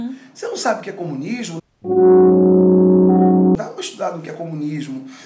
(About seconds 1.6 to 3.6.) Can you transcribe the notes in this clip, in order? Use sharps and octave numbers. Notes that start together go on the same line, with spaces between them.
G#2 F#3 C#4 F#4
F#4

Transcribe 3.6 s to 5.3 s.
Dá uma estudada no que é comunismo.